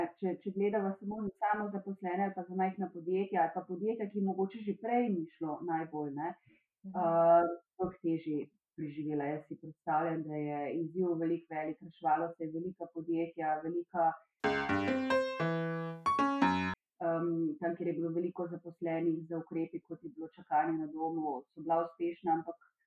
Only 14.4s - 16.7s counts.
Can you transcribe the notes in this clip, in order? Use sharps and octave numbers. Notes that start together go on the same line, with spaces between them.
C#2
G2
C4
C5
E3
C#6
C#4
F#2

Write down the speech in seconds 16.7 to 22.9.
um, tam, kjer je bilo veliko zaposlenih za ukrepi, kot je bilo čakanje na domu, so bila uspešna, ampak